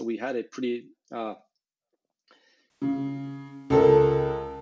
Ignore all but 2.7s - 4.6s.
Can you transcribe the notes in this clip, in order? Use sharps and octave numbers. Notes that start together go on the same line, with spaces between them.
C#3
C#2 A4 A#4